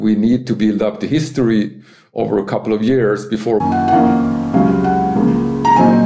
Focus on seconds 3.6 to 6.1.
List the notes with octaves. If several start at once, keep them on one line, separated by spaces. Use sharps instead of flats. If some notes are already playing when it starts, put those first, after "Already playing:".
Already playing: F#2 D#3 A#3 C#4 G#5
F#5
F#5
F2 D#3 A#3 C#4 F5
C#2 C3 F#3 C#4 F5
F#5
C#2 C#3 F3 A#3
A#5
A#2 F#3 C4 D#4 G#5